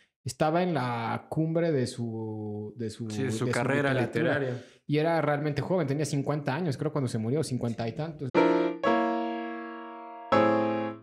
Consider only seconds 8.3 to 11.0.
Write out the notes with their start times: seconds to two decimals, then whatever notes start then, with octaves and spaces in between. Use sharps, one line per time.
8.34 F3 D4 E4 A#4
8.83 A#3 E4 C#5
10.32 A2 C4 G#4 C#5 C#6 E6